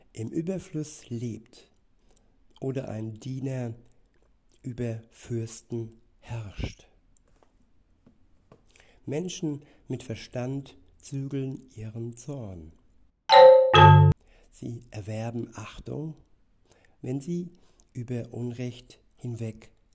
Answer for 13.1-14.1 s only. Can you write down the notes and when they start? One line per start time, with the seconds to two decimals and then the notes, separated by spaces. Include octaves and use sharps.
13.29 C5 C#5 G5 A5
13.74 G2 D3 A4 A5